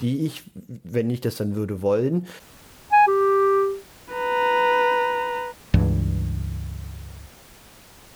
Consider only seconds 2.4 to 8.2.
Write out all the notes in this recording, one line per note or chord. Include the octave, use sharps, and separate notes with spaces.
G#5
G4
B4 A#5
C#2 G2 E3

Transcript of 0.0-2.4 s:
die ich, wenn ich das dann würde wollen,